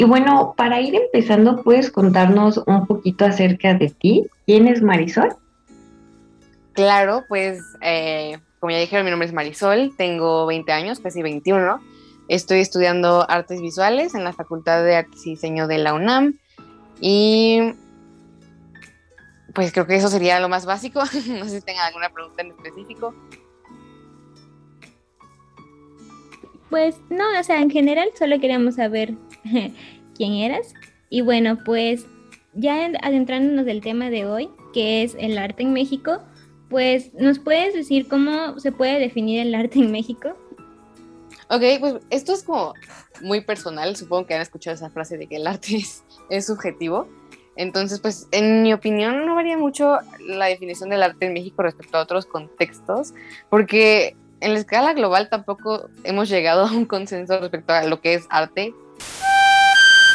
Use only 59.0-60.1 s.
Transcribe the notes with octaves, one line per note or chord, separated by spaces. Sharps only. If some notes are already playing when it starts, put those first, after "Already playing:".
G5
G6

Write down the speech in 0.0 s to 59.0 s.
Y bueno, para ir empezando, ¿puedes contarnos un poquito acerca de ti? ¿Quién es Marisol? Claro, pues eh, como ya dijeron, mi nombre es Marisol, tengo 20 años, casi 21. Estoy estudiando artes visuales en la Facultad de Artes y Diseño de la UNAM. Y pues creo que eso sería lo más básico. no sé si tengan alguna pregunta en específico. Pues no, o sea, en general solo queríamos saber quién eras. Y bueno, pues ya adentrándonos del tema de hoy, que es el arte en México, pues ¿nos puedes decir cómo se puede definir el arte en México? Ok, pues esto es como muy personal, supongo que han escuchado esa frase de que el arte es, subjetivo. Entonces, pues en mi opinión no varía mucho la definición del arte en México respecto a otros contextos, porque en la escala global tampoco hemos llegado a un consenso respecto a lo que es arte